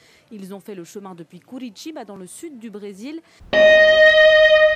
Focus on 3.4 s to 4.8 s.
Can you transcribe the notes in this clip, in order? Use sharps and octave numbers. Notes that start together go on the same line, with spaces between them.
D#5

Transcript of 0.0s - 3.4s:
Ils ont fait le chemin depuis Curitiba dans le sud du Brésil